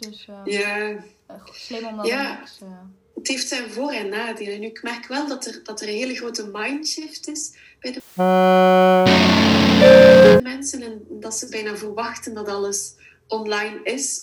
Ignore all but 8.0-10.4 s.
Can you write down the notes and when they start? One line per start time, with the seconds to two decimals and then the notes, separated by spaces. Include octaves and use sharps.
8.19 F#3
9.07 F#2 A3
9.82 C5 D5
10.24 G#4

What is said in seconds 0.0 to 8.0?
Dus ja. slim om dan ja. niks... Het heeft zijn voor- en nadelen. Nu, ik merk wel dat er, dat er een hele grote mindshift is bij de